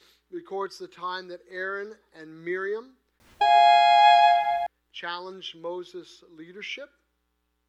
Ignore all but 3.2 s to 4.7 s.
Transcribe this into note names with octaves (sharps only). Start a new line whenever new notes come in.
F5 G#5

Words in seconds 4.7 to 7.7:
challenged Moses' leadership.